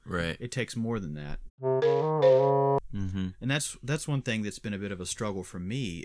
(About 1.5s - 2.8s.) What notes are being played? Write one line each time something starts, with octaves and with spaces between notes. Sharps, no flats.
C3
C#3 A#4
D#3
C#3 C5
C3
C#3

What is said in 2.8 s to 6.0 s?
hmm And that's that's one thing that's been a bit of a struggle for me